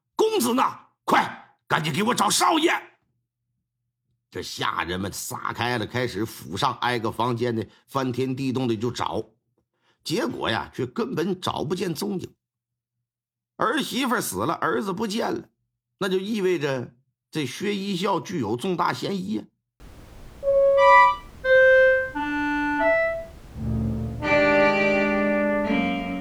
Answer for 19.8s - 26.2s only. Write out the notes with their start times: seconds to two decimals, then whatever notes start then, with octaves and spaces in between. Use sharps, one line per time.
20.44 C#5
20.77 B5 D6
21.45 C5
22.15 D4
22.80 E5
23.52 A1 D2 A#2
24.22 D#3 G#3 D4 G4 D5
24.76 D4
25.64 F#2 A#3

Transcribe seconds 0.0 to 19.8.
公子呢？快，赶紧给我找少爷！这下人们撒开了，开始府上挨个房间的翻天地洞的就找，结果呀，却根本找不见踪影。儿媳妇死了，儿子不见了，那就意味着这薛一笑具有重大嫌疑呀！